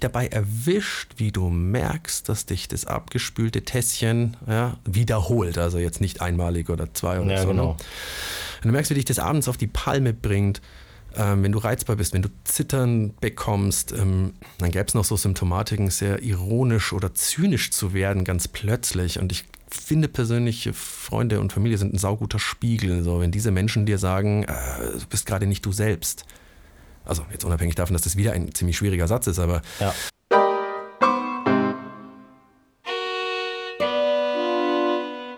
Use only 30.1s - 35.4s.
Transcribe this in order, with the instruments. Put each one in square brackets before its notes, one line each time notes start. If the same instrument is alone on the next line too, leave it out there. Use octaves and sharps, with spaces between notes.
[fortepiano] G4 A#4 D5 D#5 G5 B5
B3 C5 C#6 D6
G#2 C3 C4
[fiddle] F#4 A#4
[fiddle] B3 [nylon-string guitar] D5
[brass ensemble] D4 F4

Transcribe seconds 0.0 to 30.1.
dabei erwischt, wie du merkst, dass dich das abgespülte Tässchen ja, wiederholt, also jetzt nicht einmalig oder zwei oder Ja, so. genau. Ne? Wenn du merkst, wie dich das abends auf die Palme bringt, ähm, wenn du reizbar bist, wenn du Zittern bekommst, ähm, dann gäbe es noch so Symptomatiken, sehr ironisch oder zynisch zu werden, ganz plötzlich. Und ich finde persönlich, Freunde und Familie sind ein sauguter Spiegel. So, wenn diese Menschen dir sagen, äh, du bist gerade nicht du selbst. Also jetzt unabhängig davon, dass das wieder ein ziemlich schwieriger Satz ist, aber Ja.